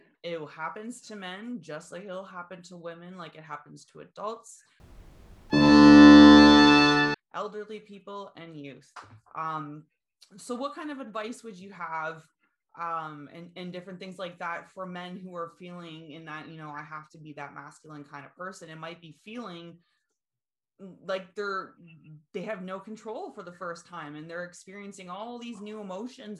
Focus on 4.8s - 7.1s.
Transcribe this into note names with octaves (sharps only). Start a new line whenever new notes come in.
D2 D3 A5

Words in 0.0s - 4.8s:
it happens to men just like it'll happen to women, like it happens to adults